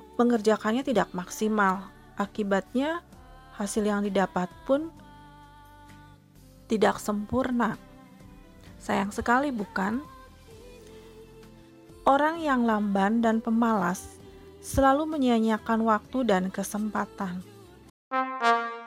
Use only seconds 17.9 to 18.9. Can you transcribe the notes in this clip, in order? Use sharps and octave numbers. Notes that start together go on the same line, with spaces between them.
C4
A#3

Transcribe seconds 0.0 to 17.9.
mengerjakannya tidak maksimal. Akibatnya, hasil yang didapat pun tidak sempurna. Sayang sekali, bukan? Orang yang lamban dan pemalas selalu menyia-nyiakan waktu dan kesempatan.